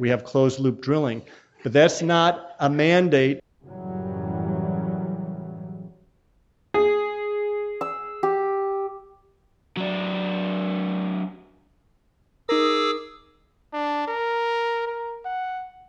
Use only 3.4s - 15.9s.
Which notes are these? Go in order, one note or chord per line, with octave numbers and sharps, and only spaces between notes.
F#2 A2 C#3 E3 F#3 G3
G#4
E6
G4
F#3 D4
D#4 G#4 A#4 D6 E6
D4
A#4
A#4
F#5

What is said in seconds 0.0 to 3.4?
We have closed loop drilling. But that's not a mandate.